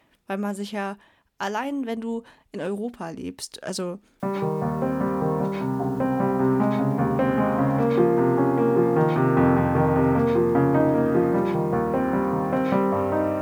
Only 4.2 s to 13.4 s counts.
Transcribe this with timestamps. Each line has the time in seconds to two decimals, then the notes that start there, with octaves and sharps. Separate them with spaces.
4.23 G3
4.42 D#3
4.62 D#2
4.82 C4
5.01 G3
5.21 D#3
5.40 G3
5.61 C3
5.80 C#2
6.00 C4
6.20 G3
6.39 C3
6.60 G#3
6.79 C#3
6.98 D#2
7.19 C4
7.38 G#3
7.58 C#3
7.78 A#3
7.98 F3
8.18 C3
8.38 C#4
8.58 A#3
8.76 F3
8.96 D#3
9.16 C3
9.37 F2
9.56 F2
9.75 D#3
9.96 C3
10.15 A#3
10.35 F3
10.55 C#3
10.74 D#4
10.94 A#3
11.15 F3
11.34 G3
11.54 D#3
11.73 D#2
11.94 C4
12.13 G3
12.32 D#3
12.53 C4
12.72 G3
12.92 G2
13.12 D#4